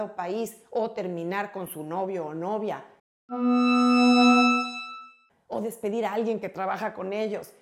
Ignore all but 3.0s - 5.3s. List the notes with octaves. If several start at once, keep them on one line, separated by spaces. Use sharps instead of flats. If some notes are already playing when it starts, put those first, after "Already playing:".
B3 E6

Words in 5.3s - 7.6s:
o despedir a alguien que trabaja con ellos.